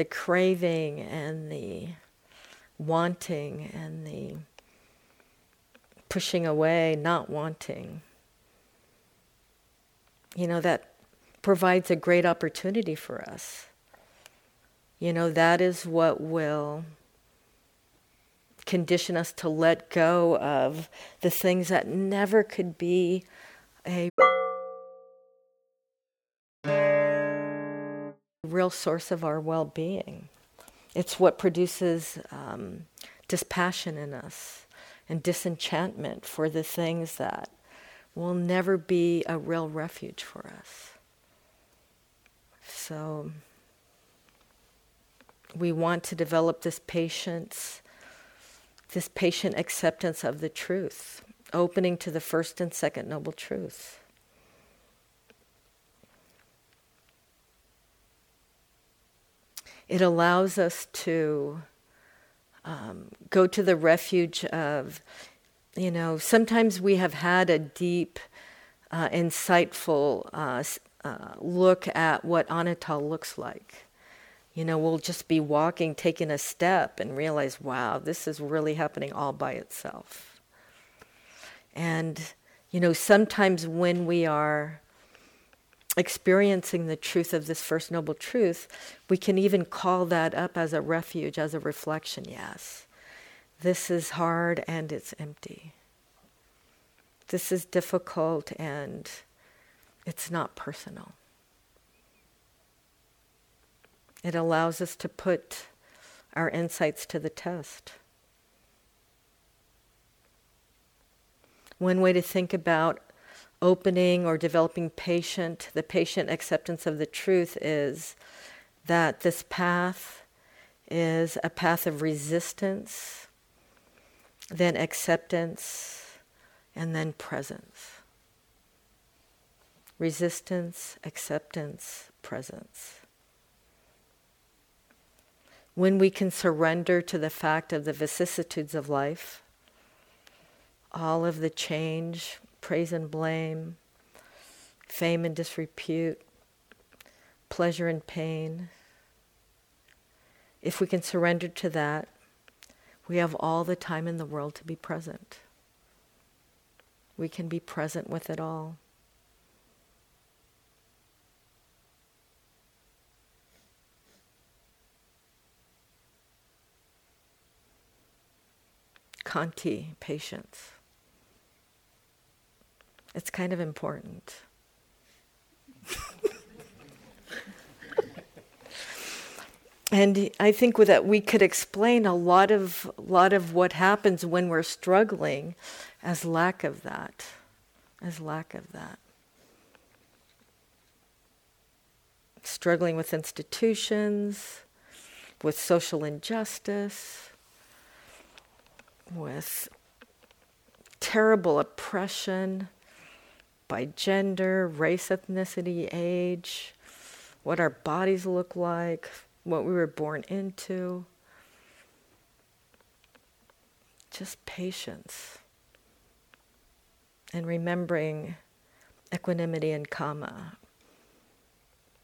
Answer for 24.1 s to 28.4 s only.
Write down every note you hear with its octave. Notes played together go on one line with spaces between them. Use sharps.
A#4 C5 F#5 D6
D3 G#3